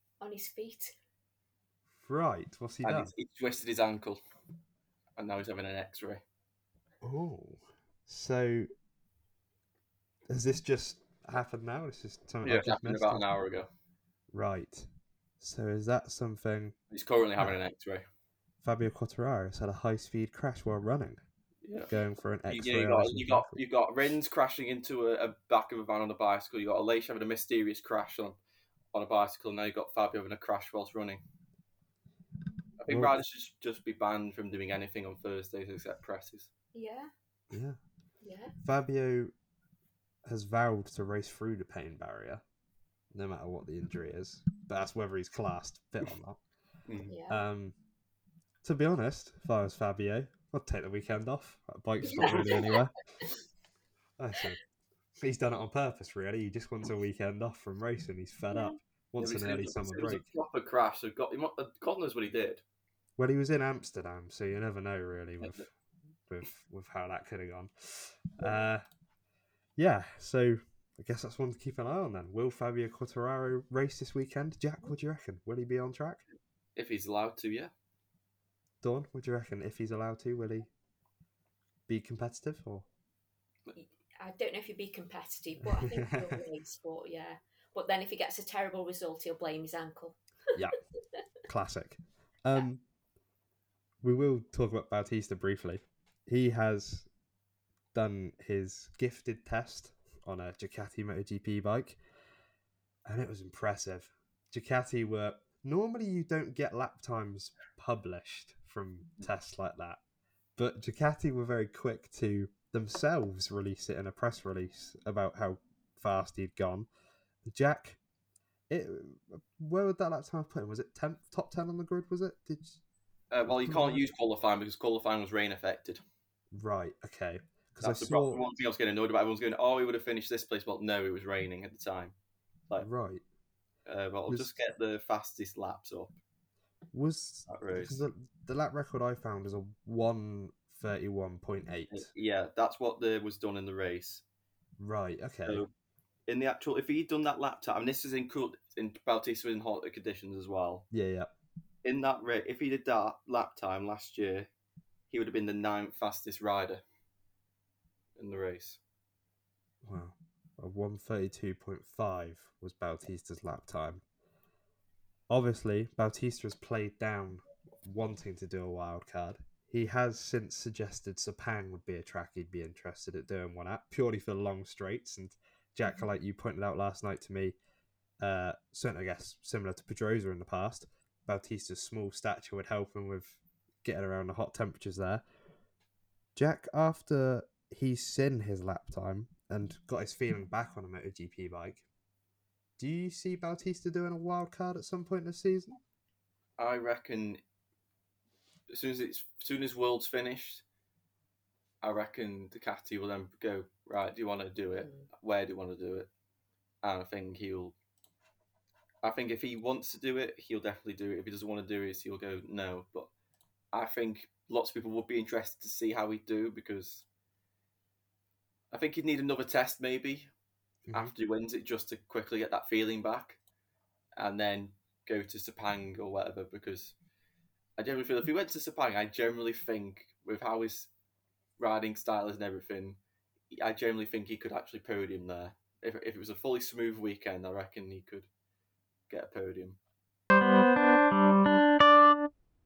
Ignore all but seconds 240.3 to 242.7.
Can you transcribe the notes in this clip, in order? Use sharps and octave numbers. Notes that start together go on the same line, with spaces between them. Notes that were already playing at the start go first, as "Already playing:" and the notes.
Already playing: G3 C5
B3
D4
G3
D4
D4 D5